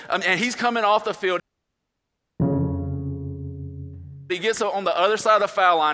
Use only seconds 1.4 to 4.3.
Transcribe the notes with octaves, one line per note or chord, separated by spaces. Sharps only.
F2 C#3